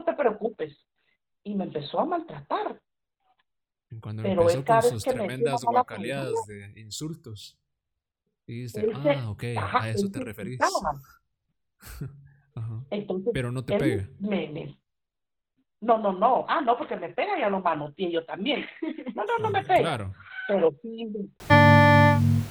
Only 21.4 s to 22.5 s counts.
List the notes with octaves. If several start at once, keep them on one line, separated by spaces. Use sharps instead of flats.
G#2 D3 A#3 D4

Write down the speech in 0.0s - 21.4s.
te preocupes. Y me empezó a maltratar. Cuando pero empezó con sus tremendas guacaleadas de insultos. Y dice, ah, ok, a eso te referís. Entonces, pero no te pega. no, no, no. Ah, no, porque me pega, ya lo manoteé yo también. No, no, no me pega. Claro. Pero sí